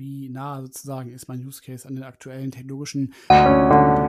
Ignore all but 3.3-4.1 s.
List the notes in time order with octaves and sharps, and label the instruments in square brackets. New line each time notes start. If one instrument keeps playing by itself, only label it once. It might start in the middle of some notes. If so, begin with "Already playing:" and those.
Already playing: [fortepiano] D2 [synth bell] F#5
[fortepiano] C#4
D3